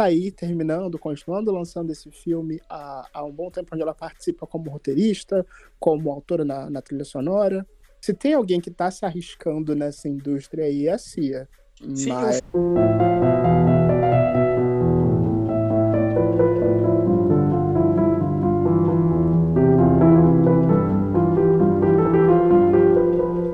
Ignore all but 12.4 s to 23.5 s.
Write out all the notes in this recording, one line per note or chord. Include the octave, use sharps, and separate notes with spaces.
F3
A2 E5
F3 F5
B2 E5
E2 F5
B2 E5
B2 D5
F5
B2 E5
B2 E5
B2
E2
A2
A2
A2 E5
A2 E5
A2 D5
F3 B4
F3 B4
A2 D5
F3 E4
G2 F4
D3 A4
G2 F4
F3 E4
G2 E4
D3 F4
G2 F4
E3
E3
E2
E2
C3 G4
E2 F4
E3 E4
F4
C3
E3 B4
G2 A4
G2
E3 F4
E3 G4
G2 F4
E3 G4
A4
E3
G4
F3 F4
G2 F4
F3 G4
F3 B4
F3 B4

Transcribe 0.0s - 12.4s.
aí terminando, continuando lançando esse filme há, há um bom tempo, onde ela participa como roteirista, como autora na, na trilha sonora. Se tem alguém que tá se arriscando nessa indústria aí, é a Cia. Sim, mas...